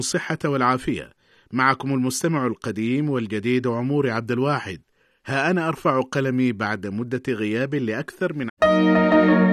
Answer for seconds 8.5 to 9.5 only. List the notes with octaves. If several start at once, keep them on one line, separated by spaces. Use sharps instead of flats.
F#3 A#3 D#4 A#4 D#5
D#5
D#5
C#5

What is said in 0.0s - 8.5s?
الصحة والعافية. معكم المستمع القديم والجديد عمور عبد الواحد. ها أنا أرفع قلمي بعد مدة غياب لأكثر من